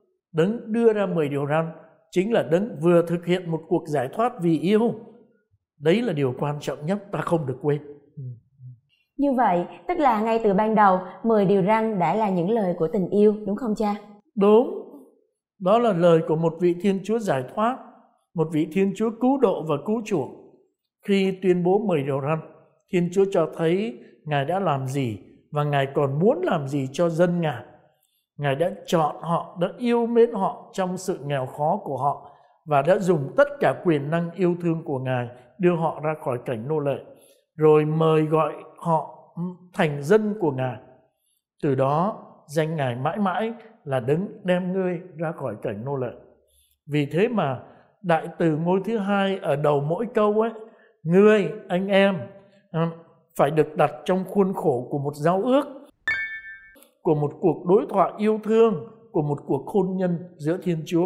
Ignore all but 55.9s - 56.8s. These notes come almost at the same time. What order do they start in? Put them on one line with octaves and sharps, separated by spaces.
A6 C#7 G6